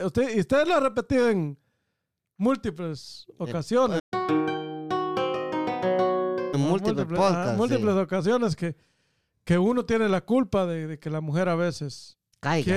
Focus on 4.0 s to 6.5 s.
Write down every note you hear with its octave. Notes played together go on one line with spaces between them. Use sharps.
F#4
D#3
G5
F#4
C4
D#5
D#4
B3
F#3
F#4
C5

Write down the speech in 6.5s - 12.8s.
en ¿no? múltiples ajá, podcasts, múltiples sí. ocasiones que, que uno tiene la culpa de, de que la mujer a veces Caiga.